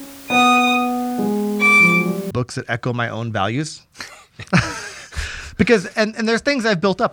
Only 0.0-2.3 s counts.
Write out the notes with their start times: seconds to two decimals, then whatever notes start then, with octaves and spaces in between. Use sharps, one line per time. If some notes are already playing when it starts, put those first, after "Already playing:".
Already playing: C#4
0.30 B3 D#6
1.18 G#3
1.61 D6
1.80 F3
1.93 F#3
2.05 G3